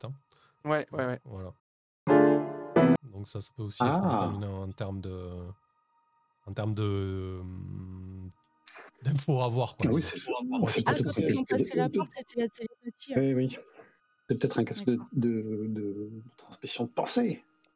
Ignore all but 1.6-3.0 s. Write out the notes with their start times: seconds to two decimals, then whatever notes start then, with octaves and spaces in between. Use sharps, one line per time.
2.07 D3 A3 D4 F4 G#4
2.76 C3 E3 B3 E4 B4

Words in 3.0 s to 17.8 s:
Donc ça, ça peut aussi être Ah. déterminant en termes de. En termes de. euh, d'infos à voir. Quoi. Ah oui, c'est ça. Ah, peut-être quand un ils ont casque passé la de... porte, c'était la télépathie. hein. Oui, oui. C'est peut-être un casque de, de, de transmission de pensée.